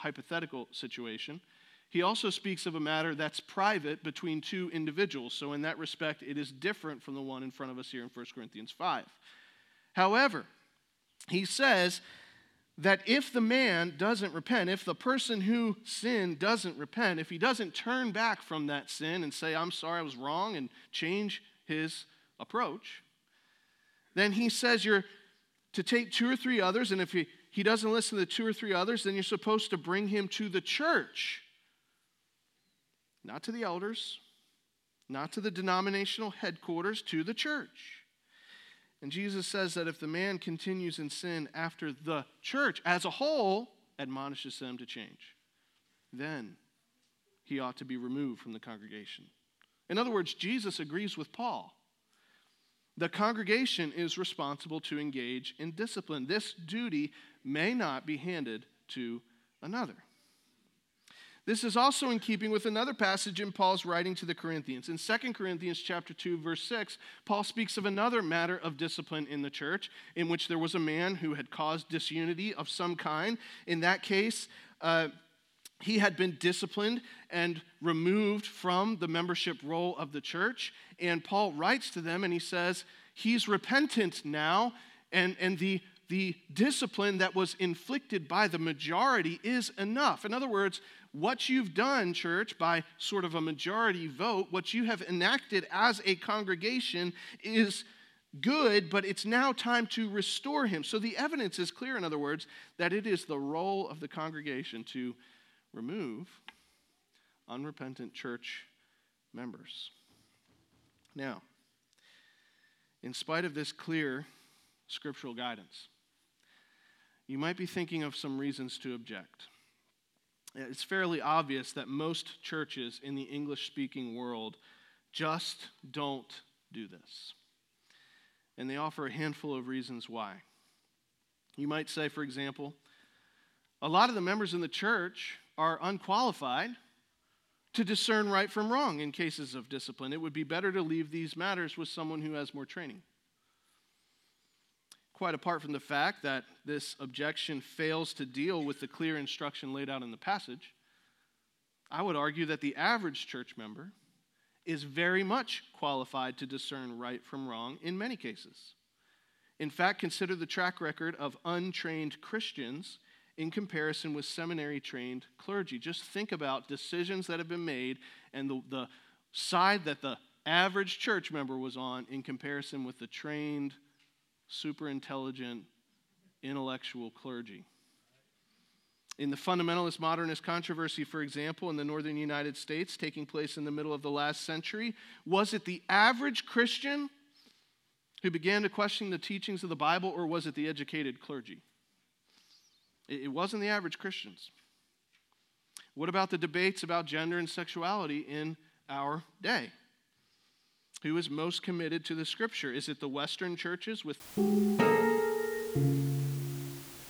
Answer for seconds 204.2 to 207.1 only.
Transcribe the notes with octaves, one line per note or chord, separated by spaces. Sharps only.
G#3 F#4 G4
A#3 G#4 A4 F6 A#6
C#3 F4